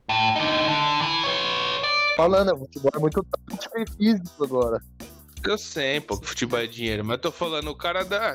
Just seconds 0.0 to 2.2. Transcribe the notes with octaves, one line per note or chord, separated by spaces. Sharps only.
A2
D3 D#4
D3
E3
B4 C#5
D5